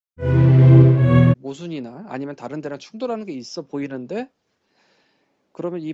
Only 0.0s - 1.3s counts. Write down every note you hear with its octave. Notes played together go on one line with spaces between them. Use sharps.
E2 C3 E3 B4
C5
E2 B2 C#5